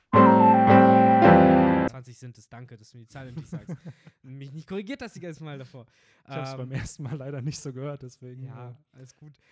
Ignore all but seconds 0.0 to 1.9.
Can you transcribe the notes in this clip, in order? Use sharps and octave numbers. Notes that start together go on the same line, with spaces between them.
A2 G3 C4 C6
A#5
A5
G5
A2 G3 C4
F2 E3 G3 C4 F4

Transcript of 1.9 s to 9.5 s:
20 sind es, danke, dass du mir die Zahl endlich sagst. Mich nicht korrigiert das die ganze Mal davor. Ich habe es Ähm, beim ersten Mal leider nicht so gehört, deswegen. ja, äh, alles gut.